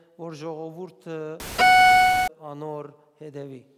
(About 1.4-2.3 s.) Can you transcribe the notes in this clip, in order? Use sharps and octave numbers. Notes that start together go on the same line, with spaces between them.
F#5